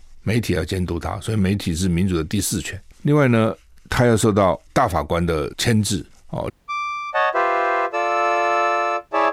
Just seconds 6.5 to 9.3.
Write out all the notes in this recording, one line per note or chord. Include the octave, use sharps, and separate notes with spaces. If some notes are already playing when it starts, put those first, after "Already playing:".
D6
C#5 D#5 F#5 A5
F4 G4 B4 C5 E5
F4 A4 D5 E6
E4 G#4 C#5 D5 E5 A5